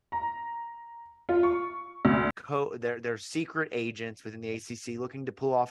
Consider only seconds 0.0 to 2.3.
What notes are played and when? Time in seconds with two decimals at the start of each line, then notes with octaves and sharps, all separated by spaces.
0.12 A#5
1.29 F4
1.43 C#6
2.05 D2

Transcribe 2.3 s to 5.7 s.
co they're they're secret agents within the ACC looking to pull off